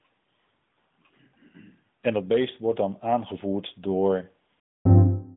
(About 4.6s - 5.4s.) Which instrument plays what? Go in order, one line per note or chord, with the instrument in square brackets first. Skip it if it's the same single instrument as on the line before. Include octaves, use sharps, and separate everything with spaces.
[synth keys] G2 F3 C4